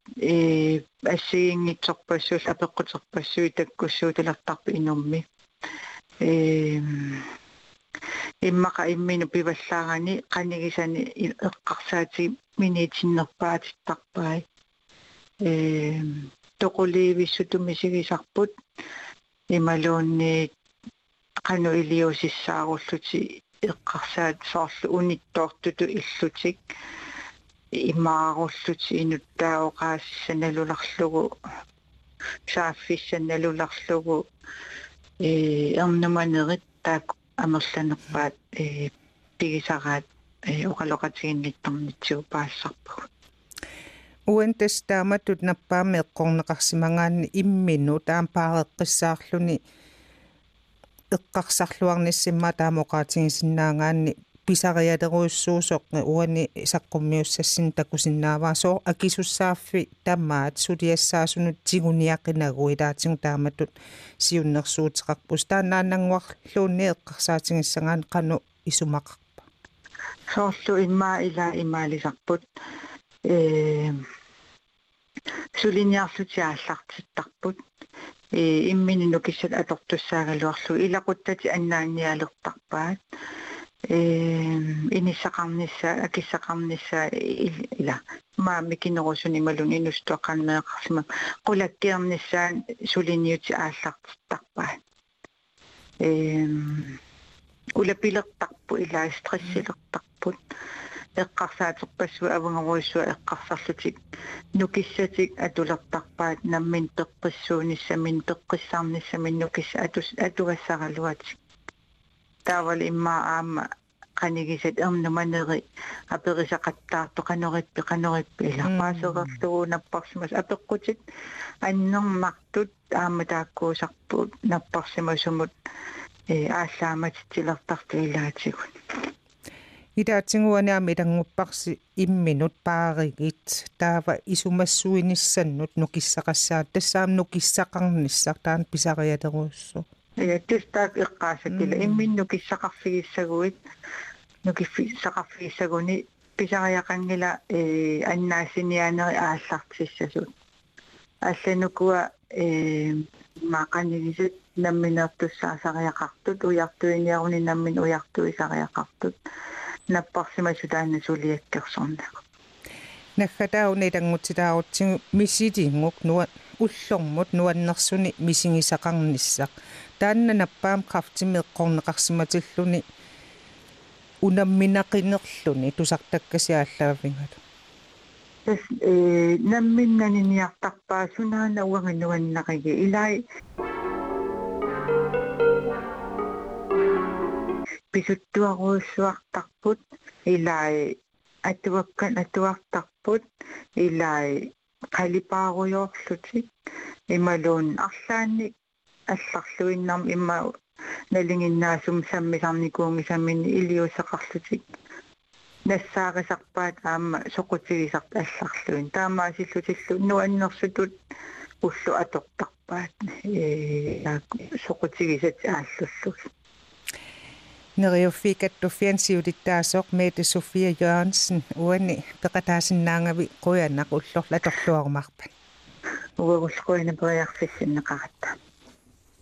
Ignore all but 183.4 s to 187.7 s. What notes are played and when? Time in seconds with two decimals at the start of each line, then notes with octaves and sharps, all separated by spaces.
183.58 G3 A#3 C#4 E4 F#4 A4
183.84 F#4
184.10 G4
184.62 D3 G3 C4 G#4
184.88 A#4
185.14 B4
185.40 A#4
185.66 G3 A#3 D4 F#4
186.19 G#4
186.71 F#3 A3 C#4 E4 G4
186.96 F#4
187.23 F4
187.49 F#4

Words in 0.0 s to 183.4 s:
э ассигингитсорпассуул апеққутерпассуи таккуссуу талартарпи инумми. Э иммака иммину пиваллаарани канигисани эққарсаати минитиннерпаатиттарпай э тоқуливиссутумисигисарпут ималуунни кану илиусиссаагуллути эққарсаат соорлу униттоортуту иллутик имааруллути инуттаоқаассаналуларлугу сааффиссаналуларлугу э эрнуманерит таак амерланерпаат э пигисараат э оқалоқатигинниттарнитсуу паассарпуг уантас тааматут наппаами эққорнеқарсимагаанни иммину таам паареққиссаарлүни эққарсарлуарниссимма таамоқаатигисиннаагаанни писариалеруйуссуусоққи уани саққуммиуссассин такусиннааваасоо акисуссааффи таммаат сулиассаасунут тигуниақинагу илаатигу тааматут сиуннерсуутеқарпус таанаанангуарлуунни эққарсаатигиссагаан қану исумақарпа соорлу иммаа ила имаалисарпут э сулиниарлутиааллартиттарпут э иммини нукиссат атортуссаагалуарлу илақуттати аннааниалертарпаат э инисақарнисса акиссақарнисса ила ма микинерусуни малун инустуаққарнеэқарсима қулаккиерниссаан сулиниути ааллартиттарпаат э улапилертарпу ила стрессилертарпут эққарсаатерпассуа авангеруиссуа эққарсарлутик нукиссатик атулертарпаат наммин теққиссуунissaмин теққиссаарниссамин нукисса атус атугассаралуатик таавал имма аама qanigисат эрнуманери аперисақаттаарто qanориппи qanориппи иларпаасеқарлугу наппарсимас апеққутит аннермартут аама тааккуусарпут наппарсимасумут э ааллааматитилертарту илаатигут илаатингуанаами илангуппарси имминут пааригит таава исумассуинissannут нукиссақассаат тассаам нукиссақарниссар таан писариалеруссу я тустаак эққаасакила имминну киссақарфигиссагуит нукиффисақарфигиссагуни писариақангила э аннаасинианери ааллартиссасут алланукуа э маақанигисут намминертуссаасариақартут уяртуиниаруни наммин уяртуисариақартут наппарсимасутаана сулиаккерсорнақ наггатауни тангутилаарутсигу мисилингук нуа уллормут нуаннерсуни мисигисақарниссақ таанна наппаам крафтими эққорнеқарсиматиллуни унамминақинерлуни тусартаккасиааллаавингалу тас э намминнаниниартарпаа сунаана уангинуаннақиги илай